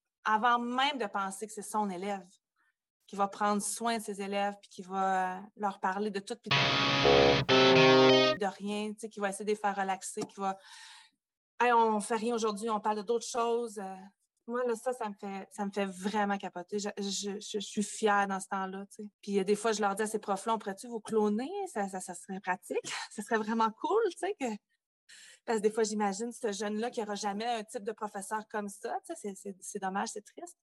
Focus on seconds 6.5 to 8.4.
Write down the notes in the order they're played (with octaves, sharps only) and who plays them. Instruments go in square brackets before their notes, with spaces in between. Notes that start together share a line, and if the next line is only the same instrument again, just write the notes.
[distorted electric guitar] B1 C#3
[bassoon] C#2
[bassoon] C3 [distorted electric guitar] F#3 A4
[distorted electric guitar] D#3
D#4 D#5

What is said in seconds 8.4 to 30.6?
de rien, qui va essayer de les faire relaxer, qui va hey, on fait rien aujourd'hui, on parle d'autres choses. Euh, moi, là, ça, ça me fait, ça me fait vraiment capoter. Je, suis fière dans ce temps-là. Puis euh, des fois, je leur dis à ces profs-là, on pourrait-tu vous cloner? Ça, ça, serait pratique. ça serait vraiment cool, tu sais, que parce que des fois, j'imagine ce jeune-là qui n'aura jamais un type de professeur comme ça. C'est dommage, c'est triste.